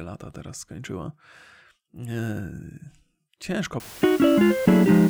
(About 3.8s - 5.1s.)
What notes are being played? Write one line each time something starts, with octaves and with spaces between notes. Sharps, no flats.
D#4 F#4
C#4 E4 D5
G#3 F4
C5
F#3 A3 A#3 D4 E4 G#4
F3 G#3 D#4 G4